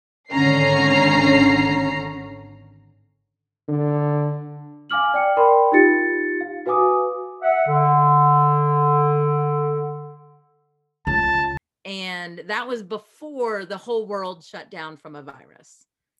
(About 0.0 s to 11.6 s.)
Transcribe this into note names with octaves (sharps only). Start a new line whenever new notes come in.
G#1 D3 C#4 A#5 C7
D3
F5 G#5 D6 F6 F#7
D5 G5 C#7
A#4 D5 G5 B5 C6
D#4 F4 G4 A6 C#7
F5
F#4 B4 F5 G#5 D6 D#6
E5 F#5
D3
C#2 A5